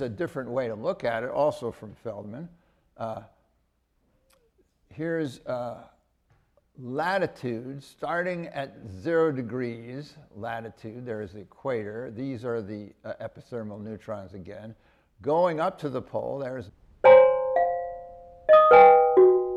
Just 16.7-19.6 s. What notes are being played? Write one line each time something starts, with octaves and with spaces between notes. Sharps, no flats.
C5 C#5 G#5 A#5 C6
F5
D#5 D#6
B4 G5 G#5
F#4